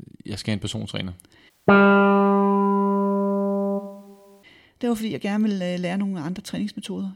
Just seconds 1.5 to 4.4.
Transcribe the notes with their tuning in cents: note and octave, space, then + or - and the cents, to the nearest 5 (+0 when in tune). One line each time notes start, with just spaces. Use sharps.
G3 +25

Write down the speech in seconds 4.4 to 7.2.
Det var fordi, jeg gerne ville øh, lære nogle andre træningsmetoder.